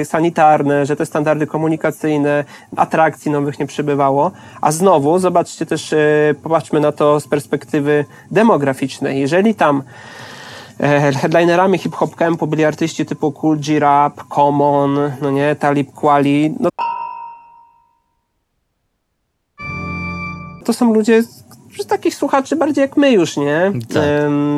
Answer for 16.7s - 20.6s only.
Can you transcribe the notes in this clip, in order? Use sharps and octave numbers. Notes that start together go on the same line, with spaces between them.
A#5 B5
F1 D3 D6